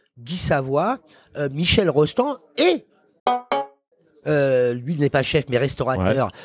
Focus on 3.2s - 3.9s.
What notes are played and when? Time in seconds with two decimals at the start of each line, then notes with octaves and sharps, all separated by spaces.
3.27 B3
3.52 C#3 C#4